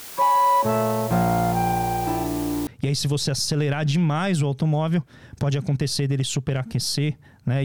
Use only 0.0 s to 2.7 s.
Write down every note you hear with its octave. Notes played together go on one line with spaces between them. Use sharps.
C#5 G#5 B5
A#2 A3 E5
A#1 F5
G5
D4 E4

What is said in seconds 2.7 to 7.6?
E aí, se você acelerar demais o automóvel, pode acontecer dele superaquecer, né?